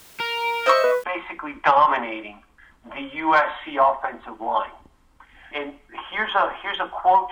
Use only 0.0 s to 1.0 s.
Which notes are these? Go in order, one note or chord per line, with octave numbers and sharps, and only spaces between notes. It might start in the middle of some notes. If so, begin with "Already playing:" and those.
A#4
C5 D#5 E5 C#6
B4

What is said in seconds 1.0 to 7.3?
basically dominating the USC offensive line. And here's a here's a quote